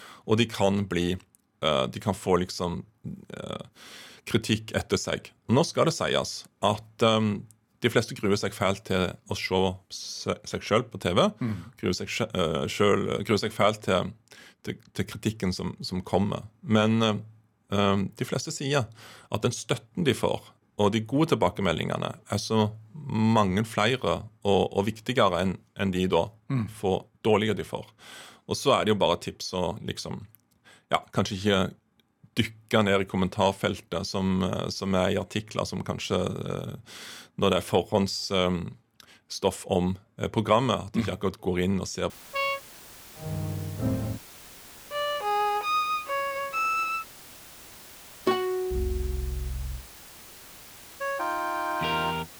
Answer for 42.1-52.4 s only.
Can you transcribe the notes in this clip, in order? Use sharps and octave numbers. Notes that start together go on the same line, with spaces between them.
C#5
C#2 G2 D#3
F#1 D#2 A2 G3 C4
D5
G#4
D#6
C#5
E6
F#4 F#5
F1 C2
C#5
D#4 F4 G5
E2 G4 A#4